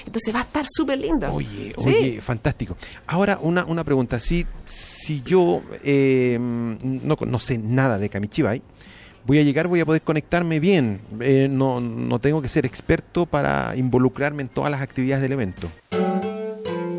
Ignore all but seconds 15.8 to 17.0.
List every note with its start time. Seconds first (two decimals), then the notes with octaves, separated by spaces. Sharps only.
15.92 F#3 G3 A3
16.22 A3
16.65 F3 B4